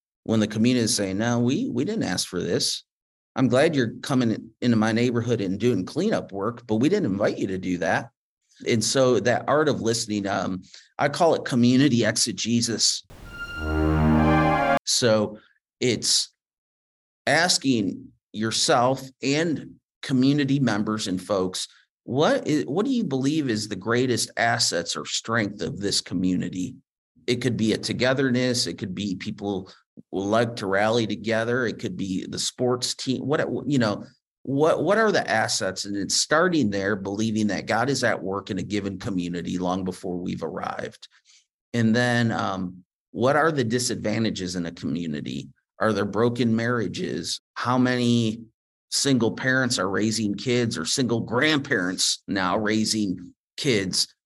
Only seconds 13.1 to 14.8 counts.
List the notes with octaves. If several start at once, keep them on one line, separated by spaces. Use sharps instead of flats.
F6
D#2
D5 G5 G#5 C6
C#4 F5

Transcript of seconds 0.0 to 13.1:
when the community is saying no we we didn't ask for this i'm glad you're coming into my neighborhood and doing cleanup work but we didn't invite you to do that and so that art of listening, um, I call it community exegesis.